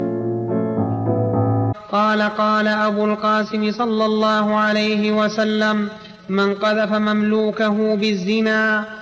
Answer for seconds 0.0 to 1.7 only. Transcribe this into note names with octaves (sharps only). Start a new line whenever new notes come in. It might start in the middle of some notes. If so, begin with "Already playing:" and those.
Already playing: A#2 F3 A3 C#4 F4
A#2
F3 A3 C#4 F4
A1
A2 F#3 B3 E4
A1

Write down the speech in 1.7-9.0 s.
قال قال أبو القاسم صلى الله عليه وسلم من قذف مملوكه بالزنا